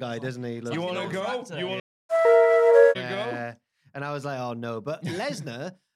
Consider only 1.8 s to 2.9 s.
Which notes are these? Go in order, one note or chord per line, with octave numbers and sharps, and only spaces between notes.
E5
A#4
C#5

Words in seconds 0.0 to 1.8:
guy, doesn't he? He loves- You want to go? factor. You want